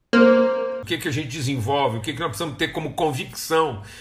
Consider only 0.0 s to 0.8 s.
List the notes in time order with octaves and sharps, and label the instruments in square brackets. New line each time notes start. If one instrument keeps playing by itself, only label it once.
[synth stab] A#3 [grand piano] C5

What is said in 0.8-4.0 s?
que, que a gente desenvolve, o que, que nós precisamos ter como convicção.